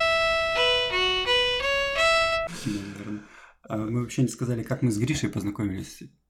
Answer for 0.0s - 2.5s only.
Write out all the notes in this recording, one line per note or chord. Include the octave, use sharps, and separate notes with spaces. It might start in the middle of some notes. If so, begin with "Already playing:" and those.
Already playing: E5
B4
F#4
B4
C#5
E5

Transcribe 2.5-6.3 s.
Да, наверное. А Мы вообще не сказали, как мы с Гришей познакомились.